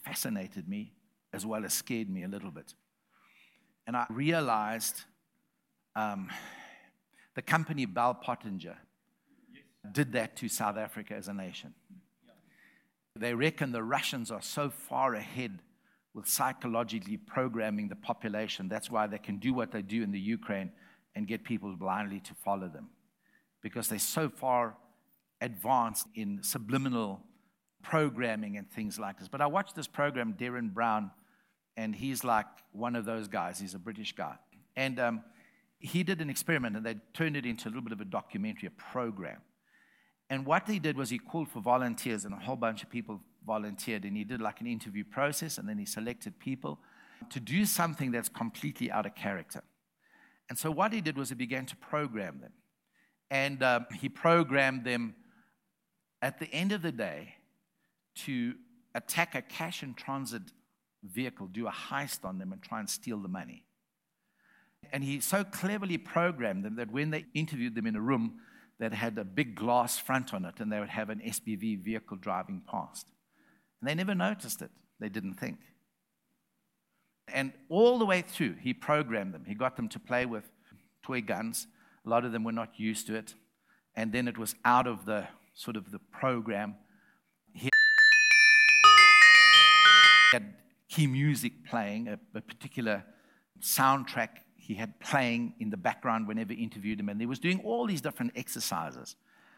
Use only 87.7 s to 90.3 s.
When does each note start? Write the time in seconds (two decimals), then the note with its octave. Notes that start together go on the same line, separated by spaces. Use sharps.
87.73 A6
87.98 A6
88.12 D#7
88.31 D7
88.69 D#7
88.84 D#6
88.98 C7
89.22 A#6
89.35 D7
89.53 G7
89.85 F#6
90.04 C7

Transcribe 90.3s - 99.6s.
had key music playing, a, a particular soundtrack he had playing in the background whenever he interviewed him. And he was doing all these different exercises.